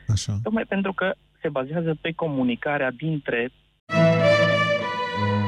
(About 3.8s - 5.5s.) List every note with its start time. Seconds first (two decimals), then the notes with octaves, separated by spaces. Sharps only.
3.91 A2 E3 E5
4.21 D5
4.53 D5
4.83 B4
5.15 G#2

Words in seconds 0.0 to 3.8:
Așa. Tocmai pentru că se bazează pe comunicarea dintre